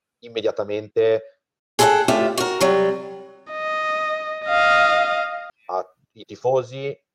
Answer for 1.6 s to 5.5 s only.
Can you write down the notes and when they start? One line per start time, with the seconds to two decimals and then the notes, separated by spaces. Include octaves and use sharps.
1.79 G#4 A4 B4 E5 F#5 G5
2.08 D2 A2 F4 G4 E5
2.38 F#4 A#4
2.61 C3 F#3 G3
3.53 D#5
4.46 D#5 F5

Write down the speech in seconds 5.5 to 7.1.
ai tifosi,